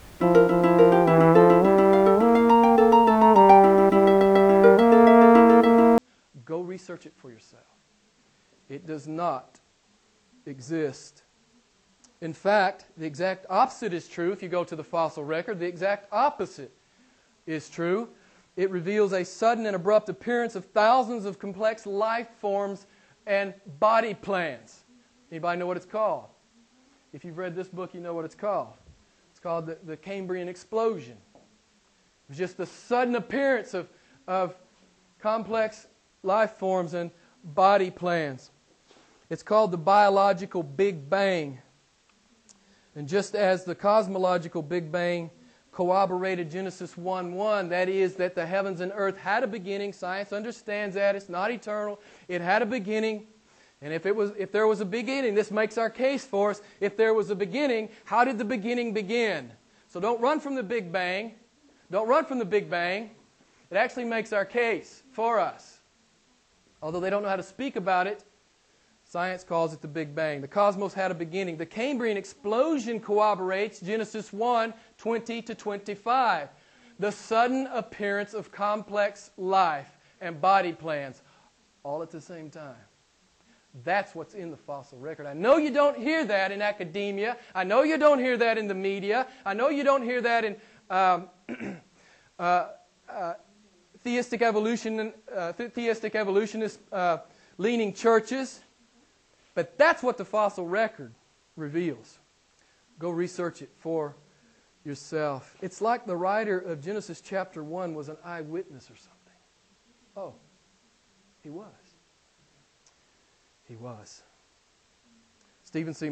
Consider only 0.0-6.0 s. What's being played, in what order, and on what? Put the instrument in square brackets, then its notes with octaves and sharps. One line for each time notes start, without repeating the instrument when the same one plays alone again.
[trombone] F3 [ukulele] E4
[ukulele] A#4
[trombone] F3 [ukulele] E4
[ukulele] E4
A#4
G4
[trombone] E3 [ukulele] E4
[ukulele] E4
[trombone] F3 [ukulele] A4
[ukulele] E4
[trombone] G3 [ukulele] E4
[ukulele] E4
F5
A4
[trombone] A#3 [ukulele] E4
[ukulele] F5
A#5
G5
[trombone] A#3 [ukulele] A4
[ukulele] A#5
[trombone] A3 [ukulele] A4
[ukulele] A#5
[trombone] G3 [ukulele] A#5
[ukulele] G5
E4
E4
[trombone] G3 [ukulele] E4
[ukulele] E5
E5
E5
E4
A#4
[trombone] A#3 [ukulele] E5
[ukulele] A4
E5
A4
E4
A4
[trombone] A#3 [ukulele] E5
[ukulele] E4